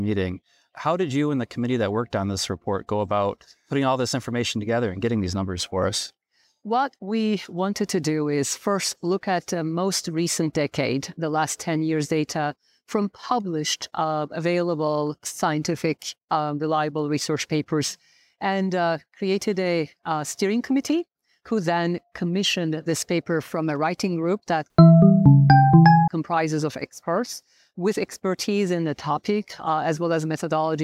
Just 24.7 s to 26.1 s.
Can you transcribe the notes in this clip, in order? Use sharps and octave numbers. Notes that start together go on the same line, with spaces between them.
E3 E5
G3
C#3
C#3 G5
E3
G#5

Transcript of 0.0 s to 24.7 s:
meeting. How did you and the committee that worked on this report go about putting all this information together and getting these numbers for us? What we wanted to do is first look at the most recent decade, the last 10 years data, from published, uh, available scientific, uh, reliable research papers and uh, created a uh, steering committee who then commissioned this paper from a writing group that